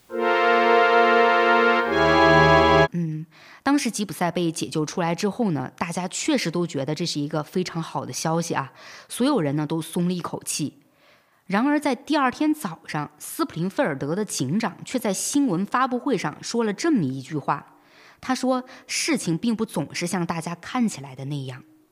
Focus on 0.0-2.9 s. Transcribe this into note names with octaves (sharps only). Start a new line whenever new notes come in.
A#3 F4 A4 A#4 C5
D#2 E4 G4 G#4 C#5 G#5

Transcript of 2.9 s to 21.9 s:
嗯，当时吉普赛被解救出来之后呢，大家确实都觉得这是一个非常好的消息啊，所有人呢都松了一口气。然而在第二天早上，斯普林菲尔德的警长却在新闻发布会上说了这么一句话，他说：“事情并不总是像大家看起来的那样。”